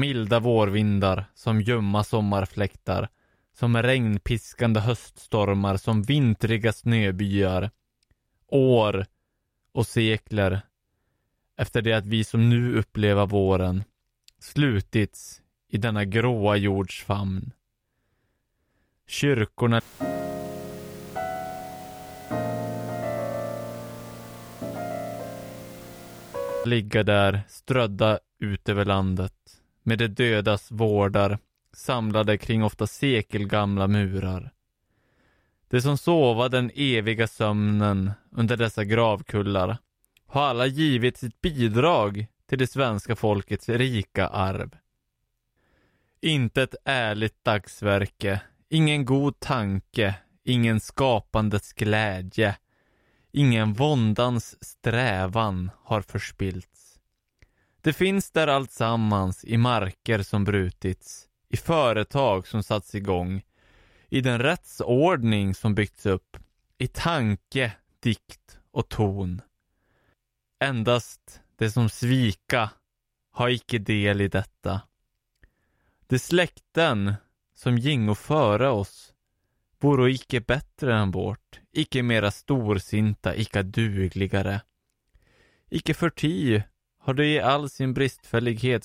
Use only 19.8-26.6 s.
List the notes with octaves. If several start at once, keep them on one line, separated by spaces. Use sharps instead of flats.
F#2 C#3 F3 G#3 D#5 F5
E5 F#5
A#2 F3 A3 C#4 D#5 F5
D#5 F5
D5 E5
C#5 D#5
D5 E5
A#2 F3 G#3 C#4 D5 E5
D#5 F5
D5 E5
C5
B4 C#5
B4 C#5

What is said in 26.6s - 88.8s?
ligger där strödda ut över landet med de dödas vårdar samlade kring ofta sekelgamla murar. De som sova den eviga sömnen under dessa gravkullar har alla givit sitt bidrag till det svenska folkets rika arv. Inte ett ärligt dagsverke, ingen god tanke, ingen skapandets glädje, ingen våndans strävan har förspillts. Det finns där alltsammans i marker som brutits, i företag som satts igång, i den rättsordning som byggts upp, i tanke, dikt och ton. Endast det som svika har icke del i detta. De släkten som gingo före oss voro icke bättre än vårt, icke mera storsinta, icke dugligare. Icke förty har de i all sin bristfällighet